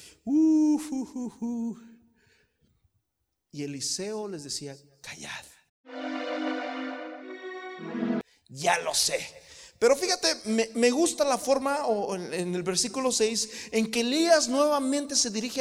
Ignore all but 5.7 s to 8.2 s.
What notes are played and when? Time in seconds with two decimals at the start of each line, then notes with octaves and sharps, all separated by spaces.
5.84 C4 D#4 B4 D5 F5 F#5
7.18 F#4 C#6 A#6
7.77 E3 G#3 A#3 B3 E4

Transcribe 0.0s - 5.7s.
uh, y Eliseo les decía, callad,